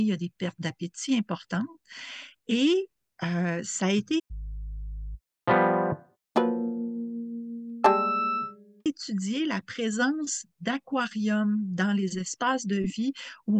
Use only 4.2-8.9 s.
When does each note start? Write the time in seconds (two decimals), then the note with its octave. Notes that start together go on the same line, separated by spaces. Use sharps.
4.30 G#1
5.47 F3 G3 B3
6.36 F3 F#3 A#3 B4
7.84 G3 G#3 A5 E6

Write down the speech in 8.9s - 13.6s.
étudié la présence d'aquariums dans les espaces de vie où